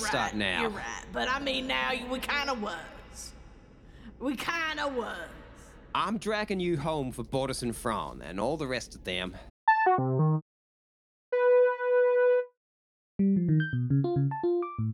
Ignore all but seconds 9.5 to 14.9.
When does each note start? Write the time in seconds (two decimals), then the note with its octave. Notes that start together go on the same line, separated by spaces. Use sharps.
9.68 A5
9.86 F#4
9.98 C3
10.19 D#3
11.32 B4
13.19 G3
13.36 F3
13.49 D#3
13.60 G6
13.73 B2
13.90 C#3
14.04 F4
14.16 C#3
14.31 A5
14.43 F4
14.62 D6
14.79 A2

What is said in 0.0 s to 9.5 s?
start now? You're right. But I mean, now we kind of was. We kind of was. I'm dragging you home for Bortus and Fron and all the rest of them.